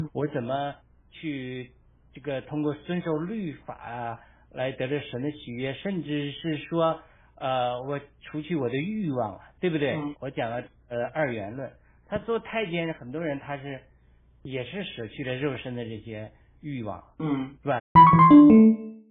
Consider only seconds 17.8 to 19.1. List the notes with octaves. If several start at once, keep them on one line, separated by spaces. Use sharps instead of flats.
E3 B5
C#6
E3
C6
D4
A3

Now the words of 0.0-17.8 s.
我怎么去这个通过遵守律法啊，来得到神的喜悦？甚至是说，呃，我除去我的欲望啊，对不对？嗯我讲了呃二元论，他做太监，很多人他是也是舍去了肉身的这些欲望，嗯是吧？